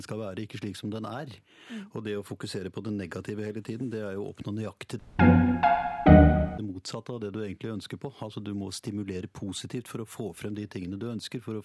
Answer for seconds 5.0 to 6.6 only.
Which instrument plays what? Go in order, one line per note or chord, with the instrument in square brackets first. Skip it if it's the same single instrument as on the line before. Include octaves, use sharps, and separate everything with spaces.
[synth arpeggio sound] F#2 F3 B3 F5 G#5
F5 G#5
D#2 D#3 F#3 D4 D#5 F#5